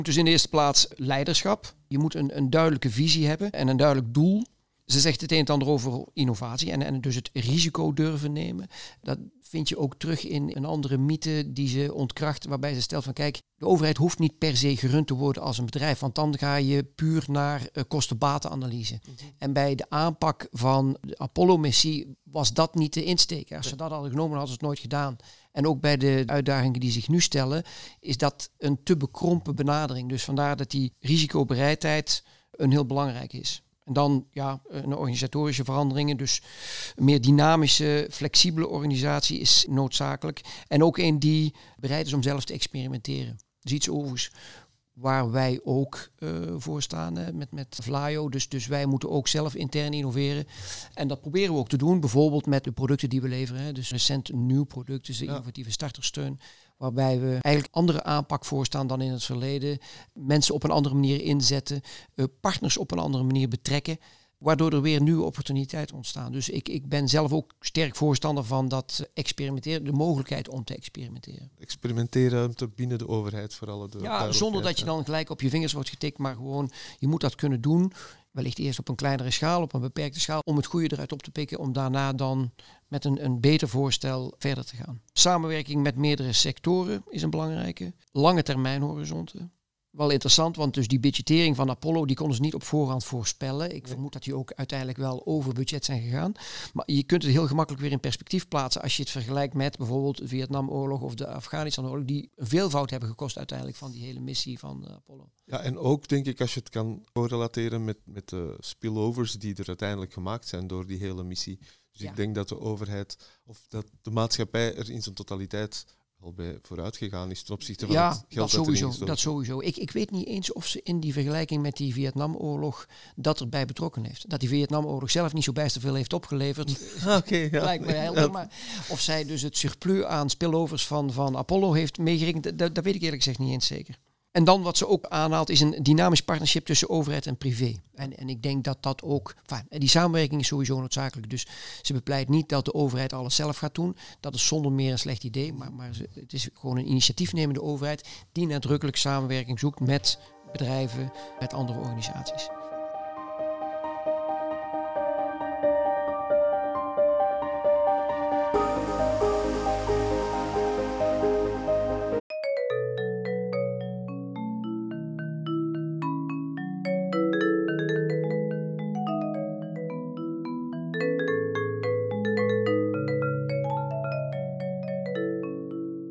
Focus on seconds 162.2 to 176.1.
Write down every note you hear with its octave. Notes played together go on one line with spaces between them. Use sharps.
D#5
C#5
B4
B2 A4
F#3 A4
F#3 B4
B2 C#5
F#3
C#4
A3
E4
D#3
D#3
E4
D#3
C#4 B5
C#4
F#3
F#3 C#5
E4 B4
G#4
E4 A4
D#3
G#4
A4
D#3
B4
G#3
B4
D#3
G#3
F#5
D#4 E5
D#5
E3 C#5
E3
B4
B3
E4
B3
E3
A4
C#4 B4
G#4
A2 A4
A2 G#4
A2 B4
G#3
A4
A2 B4
A4
D#4 B4
C#3
B4
C#3
C#3 C#5
G#5
A5
C#3
E5
C#3
D#5
F#3 C#5
F#3 C#5
D#5
F#3 C#5
B4
E4 A4
C#4
E4